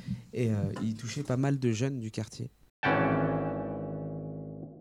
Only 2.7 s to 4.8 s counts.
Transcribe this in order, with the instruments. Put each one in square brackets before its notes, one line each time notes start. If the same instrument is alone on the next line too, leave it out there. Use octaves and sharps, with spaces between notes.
[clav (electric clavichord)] G#1 E3 C#4 F#5 G5 A5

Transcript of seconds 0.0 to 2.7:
et euh, il touchait pas mal de jeunes du quartier.